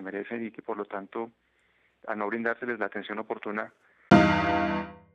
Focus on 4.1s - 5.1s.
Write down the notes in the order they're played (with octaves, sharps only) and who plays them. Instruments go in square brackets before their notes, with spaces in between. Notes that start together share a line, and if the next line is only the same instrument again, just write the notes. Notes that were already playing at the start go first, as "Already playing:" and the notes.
[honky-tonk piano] E2 G2 D#4 F5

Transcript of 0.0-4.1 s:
merecen y que por lo tanto a no brindárseles la atención oportuna,